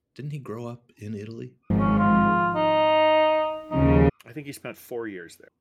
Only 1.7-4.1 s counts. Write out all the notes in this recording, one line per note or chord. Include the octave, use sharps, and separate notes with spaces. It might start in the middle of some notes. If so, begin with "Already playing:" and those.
Already playing: G#1 G#2 F3
C#4
F4
D#4
D#2 C#3 F3 D#4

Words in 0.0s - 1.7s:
Didn't he grow up in Italy?